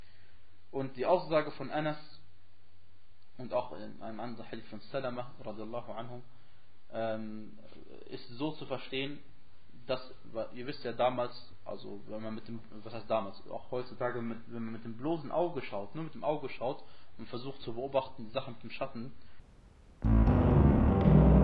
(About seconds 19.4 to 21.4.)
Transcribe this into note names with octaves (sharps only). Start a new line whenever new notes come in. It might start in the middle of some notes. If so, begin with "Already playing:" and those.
A1
F#1 D2 B2
C#2
D1
G2
B1 D#3 G3